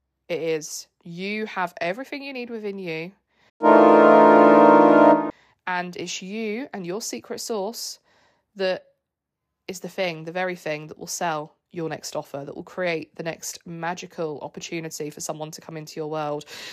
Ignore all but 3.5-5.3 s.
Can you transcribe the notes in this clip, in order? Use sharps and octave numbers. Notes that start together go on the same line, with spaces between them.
E3 A3 D4 D#4 F4 A#4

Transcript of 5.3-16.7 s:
and it's you and your secret sauce that is the thing, the very thing that will sell your next offer, that will create the next magical opportunity for someone to come into your world.